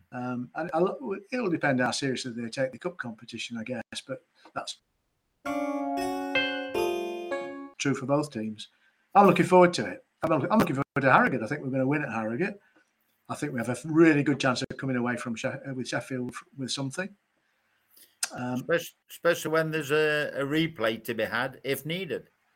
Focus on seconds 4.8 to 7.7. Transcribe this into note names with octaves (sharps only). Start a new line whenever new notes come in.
C#4 D4 F5 C#6
F#4 F#5
C5 F#6
G3 A3 F4 D#6
C#4 C#5